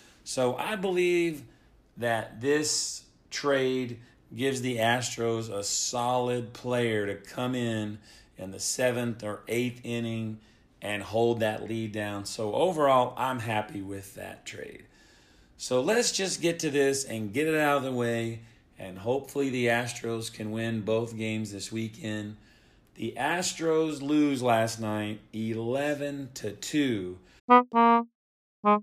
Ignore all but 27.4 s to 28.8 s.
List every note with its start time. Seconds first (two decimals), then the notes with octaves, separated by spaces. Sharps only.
27.50 B3
27.74 A#3
28.65 G#3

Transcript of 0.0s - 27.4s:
So I believe that this trade gives the Astros a solid player to come in in the seventh or eighth inning and hold that lead down. So overall, I'm happy with that trade. So let's just get to this and get it out of the way. And hopefully, the Astros can win both games this weekend. The Astros lose last night 11 to 2